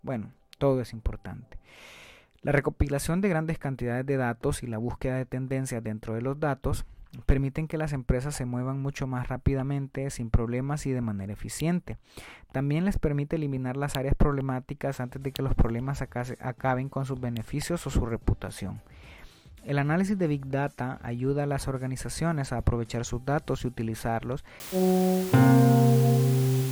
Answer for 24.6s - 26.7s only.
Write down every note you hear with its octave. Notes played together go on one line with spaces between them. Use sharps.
F#3
C3 A#3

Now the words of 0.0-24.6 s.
Bueno, todo es importante. La recopilación de grandes cantidades de datos y la búsqueda de tendencias dentro de los datos permiten que las empresas se muevan mucho más rápidamente, sin problemas y de manera eficiente. También les permite eliminar las áreas problemáticas antes de que los problemas acaben con sus beneficios o su reputación. El análisis de Big Data ayuda a las organizaciones a aprovechar sus datos y utilizarlos